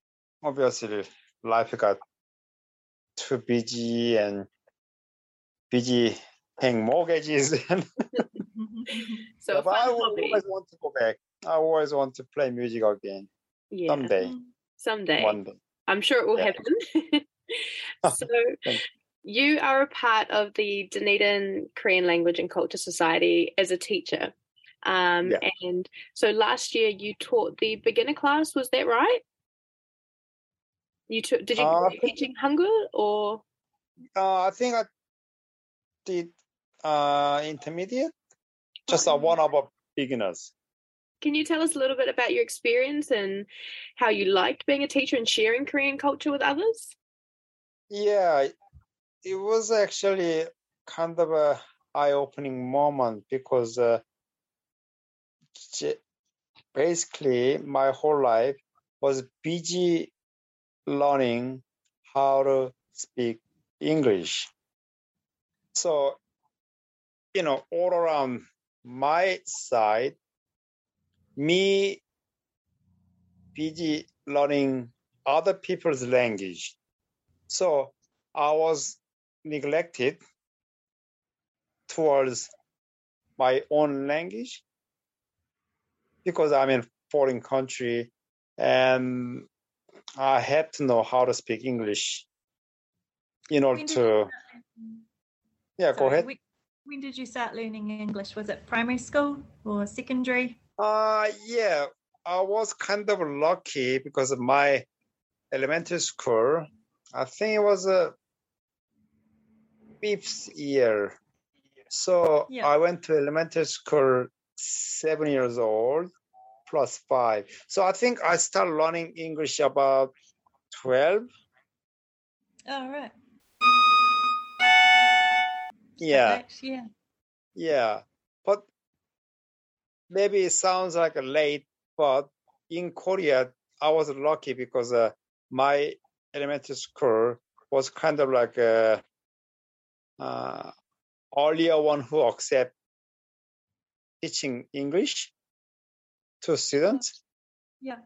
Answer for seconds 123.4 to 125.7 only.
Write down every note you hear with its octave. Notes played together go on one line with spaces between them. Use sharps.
D#6
F#5 A5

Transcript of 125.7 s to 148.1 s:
Yeah, Right, Yeah. yeah. But maybe it sounds like a late, but in Korea, I was lucky because uh, my elementary school was kind of like a uh, earlier one who accept teaching English to students. Yeah.